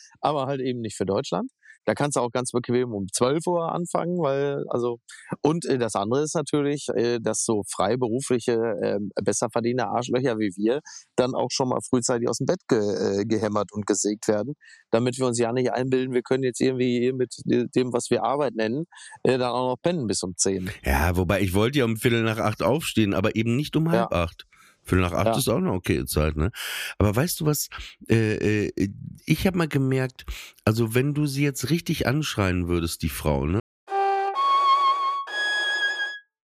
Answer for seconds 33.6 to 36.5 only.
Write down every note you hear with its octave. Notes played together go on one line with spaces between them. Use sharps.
G4
C#6
G#6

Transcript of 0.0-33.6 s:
aber halt eben nicht für Deutschland. Da kannst du auch ganz bequem um 12 Uhr anfangen, weil, also, und äh, das andere ist natürlich, äh, dass so freiberufliche, äh, besserverdiener Arschlöcher wie wir dann auch schon mal frühzeitig aus dem Bett ge, äh, gehämmert und gesägt werden, damit wir uns ja nicht einbilden, wir können jetzt irgendwie hier mit dem, was wir Arbeit nennen, äh, dann auch noch pennen bis um 10. Ja, wobei ich wollte ja um Viertel nach acht aufstehen, aber eben nicht um halb acht. Viertel nach acht Ja. ist auch eine okay Zeit, ne? Aber weißt du was? Äh, äh, ich habe mal gemerkt, also wenn du sie jetzt richtig anschreien würdest, die Frau, ne?